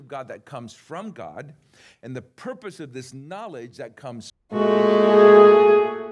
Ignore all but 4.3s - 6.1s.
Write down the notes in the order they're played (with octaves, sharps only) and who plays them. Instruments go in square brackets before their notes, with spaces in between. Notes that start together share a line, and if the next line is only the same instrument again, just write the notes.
[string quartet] A#2 A3 F#4 [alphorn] G#3
[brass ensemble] G#4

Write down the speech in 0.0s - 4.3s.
of God that comes from God. And the purpose of this knowledge that comes